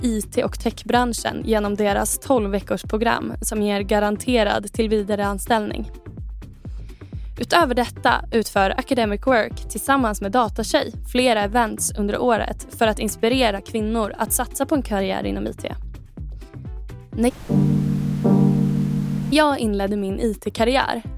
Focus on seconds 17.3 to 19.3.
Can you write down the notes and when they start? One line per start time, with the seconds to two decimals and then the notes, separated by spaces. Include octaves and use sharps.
17.49 F2 D3 G3 A#3
18.25 D3 G3 A#3